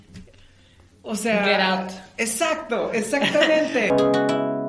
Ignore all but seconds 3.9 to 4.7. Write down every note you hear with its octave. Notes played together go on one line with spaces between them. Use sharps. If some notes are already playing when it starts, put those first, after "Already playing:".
Already playing: C#3 G#3 B3 C#5 E5
G#4
F#4
E4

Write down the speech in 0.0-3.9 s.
O sea, Get Out. Exacto, exactamente.